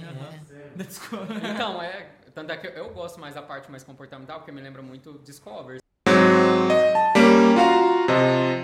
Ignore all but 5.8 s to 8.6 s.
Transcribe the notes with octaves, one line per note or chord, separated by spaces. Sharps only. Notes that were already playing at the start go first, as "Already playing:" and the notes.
G#2 F#3 C4
D#5
A5
G3 A#3 C#4
F4 F#4 F5 A#5
C3 F3 D#5